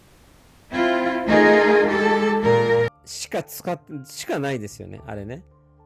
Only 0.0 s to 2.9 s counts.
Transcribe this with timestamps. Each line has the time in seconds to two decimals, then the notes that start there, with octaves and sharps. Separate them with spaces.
0.71 C4 E4 F4
1.27 A3 D#4 F4 G#4 A#4
1.87 G#3 G4 A4
2.42 A#2 A#4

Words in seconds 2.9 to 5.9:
しか使って、しかないですよね、あれね。